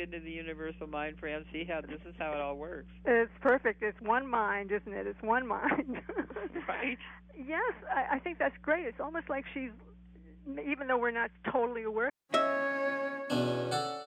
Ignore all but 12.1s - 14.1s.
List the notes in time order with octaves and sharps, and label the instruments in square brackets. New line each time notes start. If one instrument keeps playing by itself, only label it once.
[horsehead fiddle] C#4 C#5 [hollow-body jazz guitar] D#5 E5
[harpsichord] E2 B2 D4 [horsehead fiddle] C#4
[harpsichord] A4 D5 F#5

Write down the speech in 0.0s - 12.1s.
into the universal mind, Fran. See how this is how it all works, it's perfect. It's one mind, isn't it? It's one mind. right? Yes, I, I think that's great. It's almost like she's, even though we're not totally aware